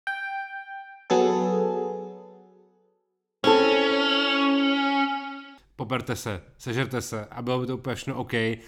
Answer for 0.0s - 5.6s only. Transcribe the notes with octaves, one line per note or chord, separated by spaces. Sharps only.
G5
F#3 B3 G#4 A4
C4 C#4 E4 A4